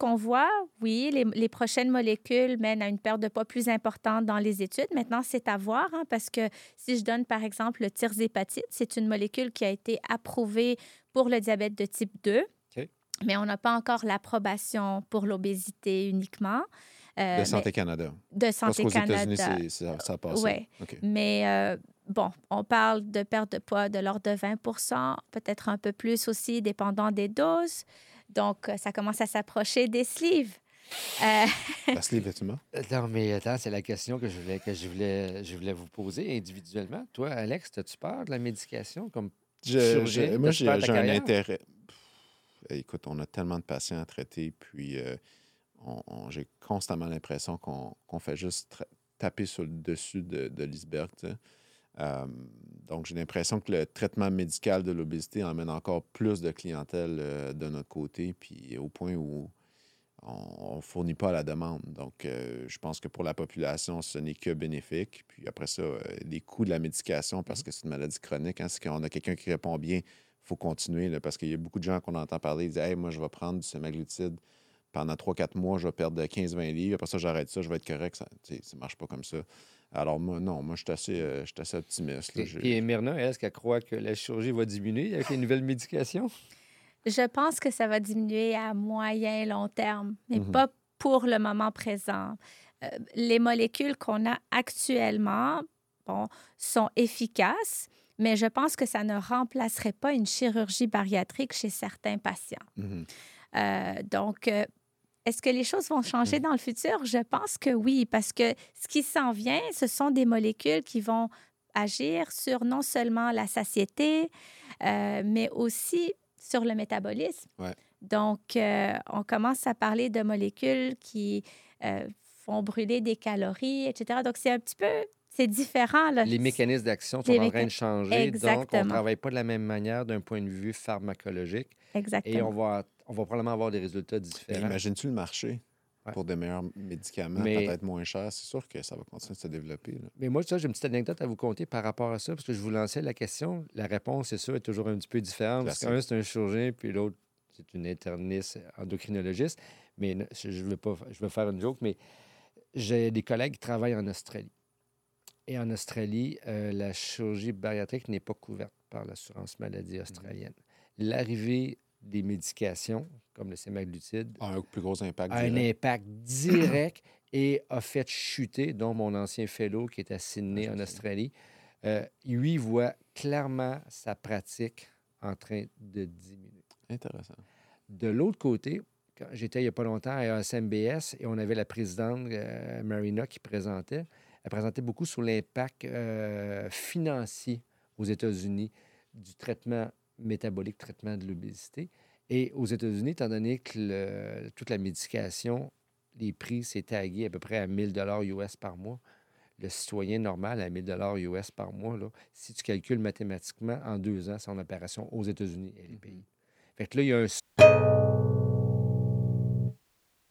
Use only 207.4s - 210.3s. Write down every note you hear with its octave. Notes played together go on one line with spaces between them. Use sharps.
B1 G#2 D#5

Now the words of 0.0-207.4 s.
qu'on voit, oui, les, prochaines molécules mènent à une perte de poids plus importante dans les études. Maintenant, c'est à voir, hein, parce que si je donne par exemple le tirzépatide, c'est une molécule qui a été approuvée pour le diabète de type 2. Mais on n'a pas encore l'approbation pour l'obésité uniquement. Euh, de Santé Canada. De Santé Parce Canada. États-Unis, ça, passe. Oui. Mais euh, bon, on parle de perte de poids de l'ordre de 20 peut-être un peu plus aussi, dépendant des doses. Donc, euh, ça commence à s'approcher des sleeves. Euh... La sleeve est Non, mais attends, c'est la question que je voulais, que je voulais, je voulais vous poser individuellement. Toi, Alex, as-tu peur de la médication comme je, Moi, j'ai un intérêt. écoute, on a tellement de patients à traiter, puis euh, j'ai constamment l'impression qu'on fait juste taper sur le dessus de, de l'iceberg. Euh, donc, j'ai l'impression que le traitement médical de l'obésité emmène encore plus de clientèle euh, de notre côté, puis au point où on ne fournit pas la demande. Donc, euh, je pense que pour la population, ce n'est que bénéfique. Puis après ça, les coûts de la médication, parce que c'est une maladie chronique, hein, c'est qu'on a quelqu'un qui répond bien, il faut continuer, parce qu'il y a beaucoup de gens qu'on entend parler, ils disent Hey, moi, je vais prendre du semaglutide pendant 3-4 mois, je vais perdre 15-20 livres. Après ça, j'arrête ça, je vais être correct. Ça ne marche pas comme ça. Alors, moi, non, moi, je suis assez, euh, assez, optimiste. et, Myrna, est-ce qu'elle croit que la chirurgie va diminuer avec les nouvelles médications? Je pense que ça va diminuer à moyen et long terme, mais mhm. pas pour le moment présent. Euh, les molécules qu'on a actuellement bon, sont efficaces, mais je pense que ça ne remplacerait pas une chirurgie bariatrique chez certains patients. Mhm. Euh, donc, est-ce que les choses vont changer mm. dans le futur? Je pense que oui, parce que ce qui s'en vient, ce sont des molécules qui vont agir sur non seulement la satiété, euh, mais aussi sur le métabolisme. Donc, euh, on commence à parler de molécules qui euh, font brûler des calories, etc. Donc, c'est un petit peu c'est différent. Là. Les mécanismes d'action sont en train de changer. Exactement. Donc, on ne travaille pas de la même manière d'un point de vue pharmacologique. Exactement. Et on va on va probablement avoir des résultats différents. Imagines-tu le marché pour des meilleurs médicaments, peut-être moins chers? C'est sûr que ça va continuer de se développer. Mais moi, j'ai une petite anecdote à vous conter par rapport à ça, parce que je vous lançais la question. La réponse, c'est sûr, est toujours un petit peu différente. Parce qu'un, c'est un chirurgien, puis l'autre, c'est une interniste endocrinologiste. Mais je veux, pas, je veux faire une joke, mais j'ai des collègues qui travaillent en Australie. Et en Australie, euh, la chirurgie bariatrique n'est pas couverte par l'assurance maladie australienne. L'arrivée des médications, comme le semaglutide, a un plus gros impact. A un impact direct et a fait chuter, dont mon ancien fellow qui est à Sydney, en Australie, euh, lui voit clairement sa pratique en train de diminuer. Intéressant. De l'autre côté, j'étais il n'y a pas longtemps à SMBS et on avait la présidente euh, Marina qui présentait. Elle présentait beaucoup sur l'impact euh, financier aux États-Unis du traitement métabolique, traitement de l'obésité. Et aux États-Unis, étant donné que toute la médication, les prix s'est tagué à peu près à 1000 dollars US par mois, le citoyen normal à 1000 dollars US par mois, là, si tu calcules mathématiquement, en deux ans, son opération aux États-Unis et les mm-hmm. pays. Fait que là, il y, a un,